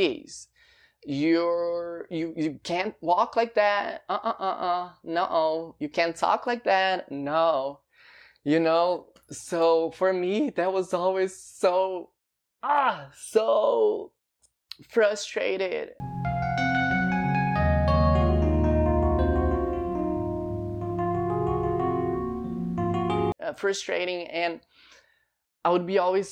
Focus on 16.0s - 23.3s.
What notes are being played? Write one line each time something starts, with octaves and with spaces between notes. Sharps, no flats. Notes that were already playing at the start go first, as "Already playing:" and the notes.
Already playing: C3 F3 G#5
C#2 F5
F#5
C4 F#5
F#5
F#3 F#5
G#5
C#3
G#5
D#2 D#5
D#2 C#5
F#4
G#3 F4
D#4
A#2
D#4
C2 F4
F#4
C4 C5
F#4
C#4 F4
F4
F#3
D#4
G#2
G#2
F3 F4
F4
C3 F#4
G#4
C#2 F#4
F4
C4 F#4
A#3
F3
G#2 F4
F#4
C#4 G#4